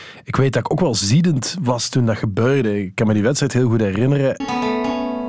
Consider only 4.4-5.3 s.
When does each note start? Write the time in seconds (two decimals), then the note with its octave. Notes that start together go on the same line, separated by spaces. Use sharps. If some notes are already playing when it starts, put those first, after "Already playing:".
Already playing: C#4 A4
4.48 B3
4.62 A3
4.84 C#4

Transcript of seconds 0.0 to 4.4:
ik weet dat ik ook wel ziedend was toen dat gebeurde. Ik kan me die wedstrijd heel goed herinneren.